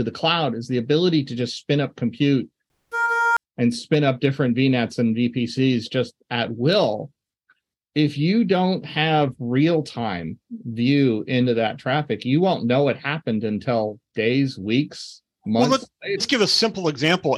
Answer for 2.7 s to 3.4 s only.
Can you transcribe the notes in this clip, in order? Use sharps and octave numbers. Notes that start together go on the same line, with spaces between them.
A#4
A#4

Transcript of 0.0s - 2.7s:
the cloud is the ability to just spin up compute